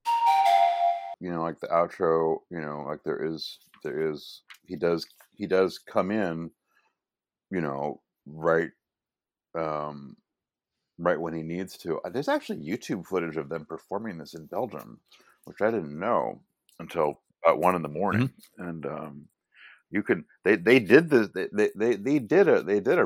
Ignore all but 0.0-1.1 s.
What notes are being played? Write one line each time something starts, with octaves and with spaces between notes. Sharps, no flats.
A#5
G5
F5